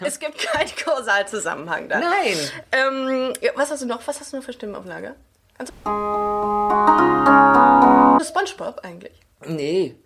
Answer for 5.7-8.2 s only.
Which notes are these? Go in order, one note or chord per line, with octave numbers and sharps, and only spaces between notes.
G#3 G#4
G#3
G#3
G#3 F#4
D#4
C#3 F4
G#3 C#4
C#3 B3
G#3 B3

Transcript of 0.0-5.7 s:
Es gibt keinen Kausalzusammenhang da. Nein. Ähm, was hast du noch? Was hast du noch für Stimmen Lager?